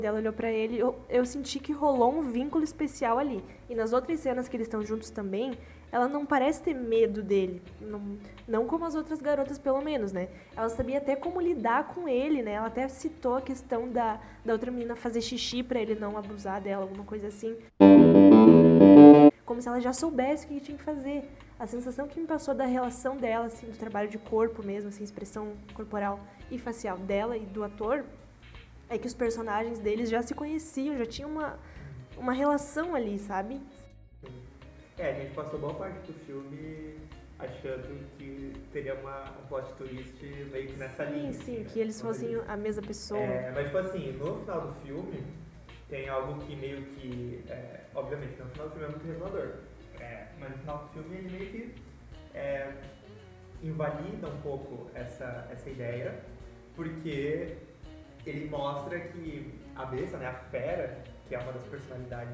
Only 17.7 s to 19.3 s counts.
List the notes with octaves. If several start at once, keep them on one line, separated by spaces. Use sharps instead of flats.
G2
E2
G2
A2
E2
E2
G2
D3
D3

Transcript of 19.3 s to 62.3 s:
Como se ela já soubesse o que tinha que fazer. A sensação que me passou da relação dela, assim, do trabalho de corpo mesmo, assim, expressão corporal e facial dela e do ator, é que os personagens deles já se conheciam, já tinha uma, uma relação ali, sabe? É, a gente passou boa parte do filme achando que teria uma, um plot twist meio que nessa linha. Sim, sim, né? que eles fossem a mesma pessoa. É, mas tipo assim, no final do filme tem algo que meio que. é, obviamente, no final do filme é muito revelador. É, mas no final do filme ele meio que é, invalida um pouco essa, essa ideia, porque ele mostra que a besta, né, a fera, que é uma das personalidades